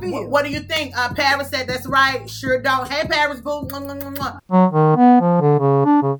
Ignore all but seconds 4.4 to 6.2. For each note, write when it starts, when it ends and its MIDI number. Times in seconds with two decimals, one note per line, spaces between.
4.52 4.65 54
4.71 4.92 51
4.96 5.18 59
5.21 5.40 53
5.41 5.55 50
5.59 5.83 49
5.85 6.00 62
6.02 6.12 49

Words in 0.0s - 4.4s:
I feel. What, what do you think? Uh, Paris said that's right. Sure don't. Hey, Paris, boo. How